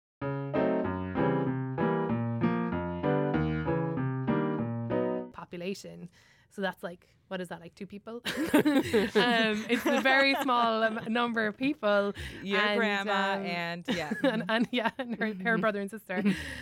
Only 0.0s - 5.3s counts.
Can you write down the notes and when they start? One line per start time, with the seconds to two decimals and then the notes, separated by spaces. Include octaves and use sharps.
0.22 C#3
0.54 F#3 A3 C4 D#4
0.84 F#2
1.15 C#3 E3 G3 C4
1.47 C3
1.78 E3 G3 A#3
2.09 A#2
2.41 F3 A#3
2.72 F2
3.03 D3 G3 B3 D4
3.34 D#2
3.65 C#3 E3
3.97 C3
4.27 D#3 G3 A#3 D4
4.58 A#2
4.90 F#3 B3 D#4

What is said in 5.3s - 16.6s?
population. So that's like what is that like two people? um, it's a very small um, number of people. Your and, grandma um, and yeah. and, and yeah, and her, her brother and sister.